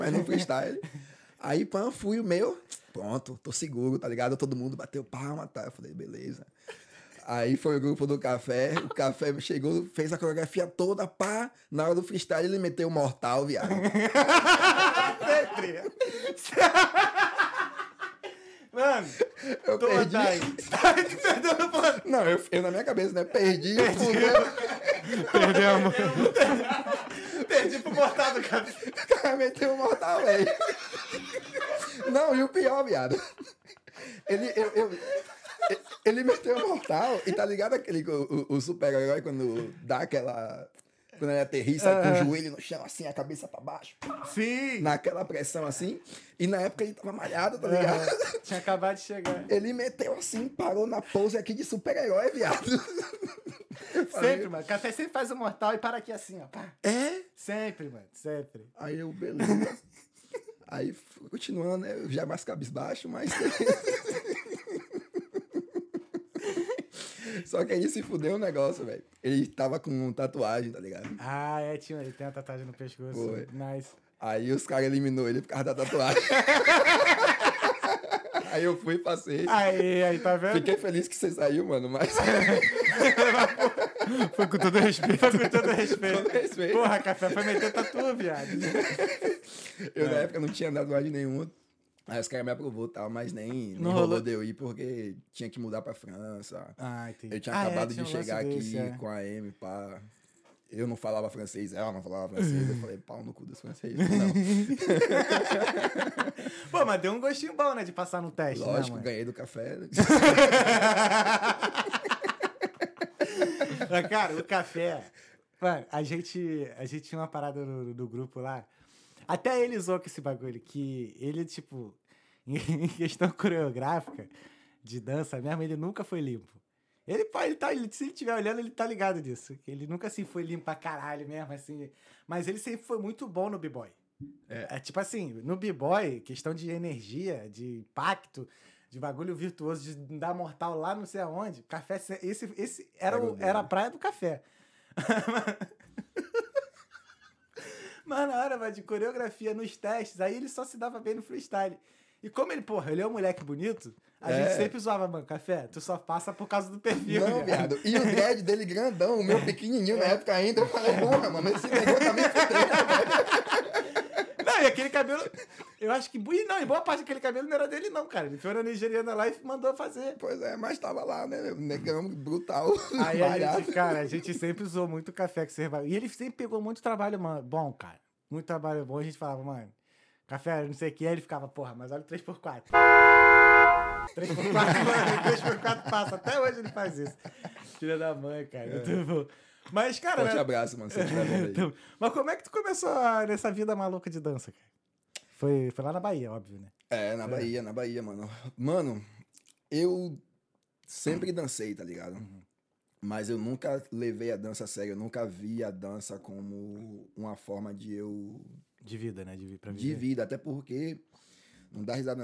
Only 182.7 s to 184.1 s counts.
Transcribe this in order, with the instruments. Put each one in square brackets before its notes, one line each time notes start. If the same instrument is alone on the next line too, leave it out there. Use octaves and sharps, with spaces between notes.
[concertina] F4 G#4 B4 F5